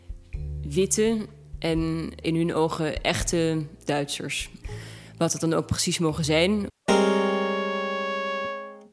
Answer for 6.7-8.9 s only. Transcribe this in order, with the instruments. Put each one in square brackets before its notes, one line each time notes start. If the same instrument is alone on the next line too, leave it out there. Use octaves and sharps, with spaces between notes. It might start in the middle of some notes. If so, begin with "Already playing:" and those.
[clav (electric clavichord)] G3 [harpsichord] G#3 C4 A#4 [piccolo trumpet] C#5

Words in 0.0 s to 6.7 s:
witte en in hun ogen echte Duitsers. Wat dat dan ook precies mogen zijn.